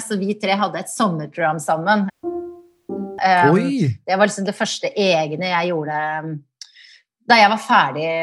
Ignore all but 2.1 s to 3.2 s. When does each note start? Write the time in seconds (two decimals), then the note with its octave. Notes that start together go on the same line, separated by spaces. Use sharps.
2.23 F4
2.89 G3